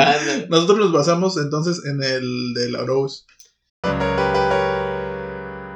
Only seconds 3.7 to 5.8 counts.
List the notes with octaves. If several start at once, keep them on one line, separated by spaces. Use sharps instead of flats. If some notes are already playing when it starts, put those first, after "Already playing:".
C#2 C#3 F#3 B4 D5
A#4 C#5
G4 B4
G4 B4
A#4 C#5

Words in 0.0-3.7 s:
Nosotros nos basamos entonces en el de Lauros.